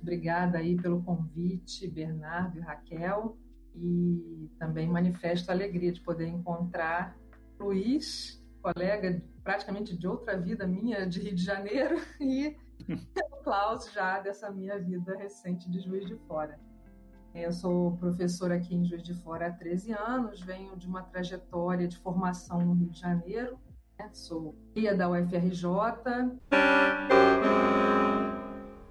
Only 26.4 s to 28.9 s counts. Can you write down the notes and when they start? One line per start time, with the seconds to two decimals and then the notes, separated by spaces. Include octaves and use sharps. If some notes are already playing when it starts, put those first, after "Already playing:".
26.52 G3 C#4 D4
27.10 F#2 G4 C5
27.42 F#2 G#3 C4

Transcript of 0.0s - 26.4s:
Obrigada aí pelo convite, Bernardo e Raquel. E também manifesto a alegria de poder encontrar Luiz, colega praticamente de outra vida minha de Rio de Janeiro, e o Klaus já dessa minha vida recente de Juiz de Fora. Eu sou professora aqui em Juiz de Fora há 13 anos, venho de uma trajetória de formação no Rio de Janeiro, né? sou guia da UFRJ,